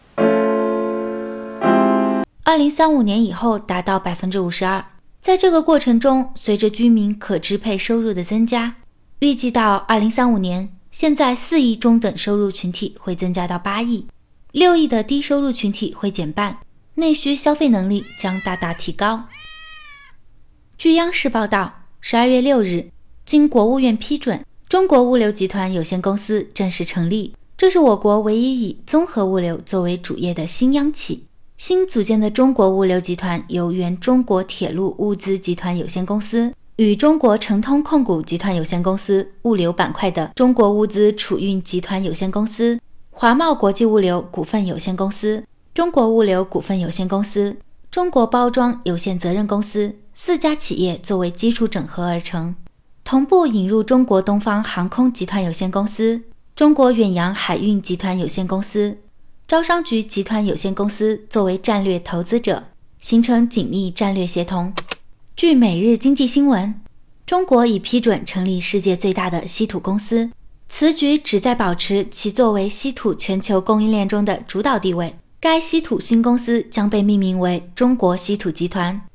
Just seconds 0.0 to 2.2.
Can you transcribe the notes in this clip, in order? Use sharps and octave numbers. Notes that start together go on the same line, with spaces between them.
F3 A3 C#4 F4
F3 G#3 C4 E4 G4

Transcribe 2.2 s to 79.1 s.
二零三五年以后达到百分之五十二。在这个过程中，随着居民可支配收入的增加，预计到二零三五年，现在四亿中等收入群体会增加到八亿，六亿的低收入群体会减半，内需消费能力将大大提高。据央视报道，十二月六日，经国务院批准，中国物流集团有限公司正式成立。这是我国唯一以综合物流作为主业的新央企。新组建的中国物流集团由原中国铁路物资集团有限公司与中国成通控股集团有限公司物流板块的中国物资储运集团有限公司、华贸国际物流股份有限公司、中国物流股份有限公司、中国包装有限责任公司。四家企业作为基础整合而成，同步引入中国东方航空集团有限公司、中国远洋海运集团有限公司、招商局集团有限公司作为战略投资者，形成紧密战略协同。据《每日经济新闻》，中国已批准成立世界最大的稀土公司，此举旨在保持其作为稀土全球供应链中的主导地位。该稀土新公司将被命名为中国稀土集团。